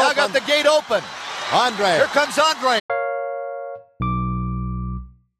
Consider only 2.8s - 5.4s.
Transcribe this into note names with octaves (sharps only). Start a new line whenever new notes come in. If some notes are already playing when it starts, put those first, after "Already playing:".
A#4 C#5 F5
B1 D6